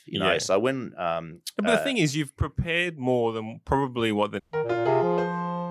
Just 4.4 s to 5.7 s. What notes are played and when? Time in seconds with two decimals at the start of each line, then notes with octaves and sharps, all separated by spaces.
4.53 D#3 A#4
4.64 A#2
4.69 F4
4.75 A#2
4.85 C3 G#4
5.02 F3
5.18 C5